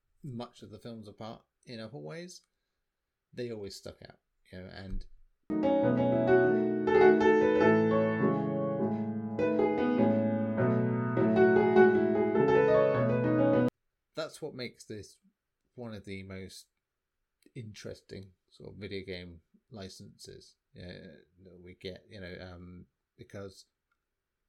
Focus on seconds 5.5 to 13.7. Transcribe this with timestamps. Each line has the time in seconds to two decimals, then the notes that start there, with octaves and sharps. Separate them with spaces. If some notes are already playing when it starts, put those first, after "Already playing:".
Already playing: D#3 F#3 A3 D#4
5.63 C#4
5.82 B2 F#3 A3 B3
5.97 C#4
6.12 E4
6.27 F#4
6.42 D#3 A3
6.87 A4
6.95 G#4
7.01 D#3 A3 F#4
7.20 A4
7.41 B4
7.55 B4
7.60 A2 E3 A3 A4
7.91 C#5
8.20 C#3 E3 G#3
8.79 A2 G#3
9.38 D#3 A3 B4
9.59 G#4
9.78 B3
9.98 A2 G#3 C#4
10.57 B2 F#3 A3
11.16 A2 F#3 A3 E4
11.36 F#4
11.56 G#4
11.76 A2 G#3 F#4
11.95 E4
12.15 G#4
12.35 C#3 G#3 A4
12.48 A4
12.55 B4
12.68 D#5
12.74 C#5
12.94 B2 C#5
12.98 A3
13.09 B4
13.24 D#4
13.38 C#4
13.53 B2 B3